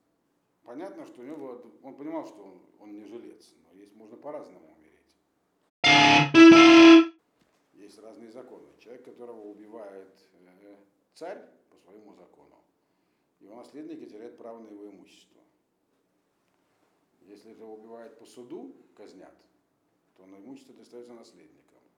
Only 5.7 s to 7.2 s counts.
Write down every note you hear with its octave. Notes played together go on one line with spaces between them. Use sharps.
D3 F5
E4
E4 F5